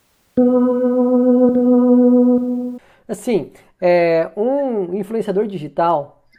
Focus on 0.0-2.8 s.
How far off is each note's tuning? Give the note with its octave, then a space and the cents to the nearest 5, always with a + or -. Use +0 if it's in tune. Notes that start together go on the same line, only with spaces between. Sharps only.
B3 +15
B3 +0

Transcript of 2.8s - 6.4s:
Assim, é, um influenciador digital,